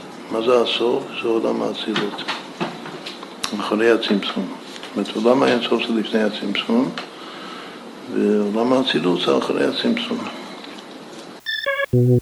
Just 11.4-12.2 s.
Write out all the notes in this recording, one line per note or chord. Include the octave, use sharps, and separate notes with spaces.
A6
C#5
B2